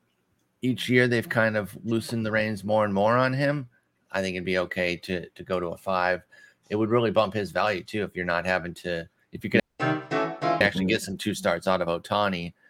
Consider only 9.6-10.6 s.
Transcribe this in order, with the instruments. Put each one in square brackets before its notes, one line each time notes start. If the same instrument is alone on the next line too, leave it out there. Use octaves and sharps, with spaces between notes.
[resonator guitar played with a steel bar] C3 D#3 G3 C4
E3 A3 C#4 F#4
E3 G#3 C#4 F4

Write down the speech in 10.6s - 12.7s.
actually get some two starts out of Ohtani,